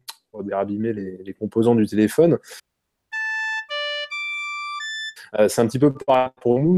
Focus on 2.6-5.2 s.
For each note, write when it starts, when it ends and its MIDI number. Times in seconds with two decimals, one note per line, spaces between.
3.12 3.59 81
3.69 4.03 74
4.11 4.78 86
4.79 5.09 93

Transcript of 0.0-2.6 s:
abîmer les, les, composants du téléphone.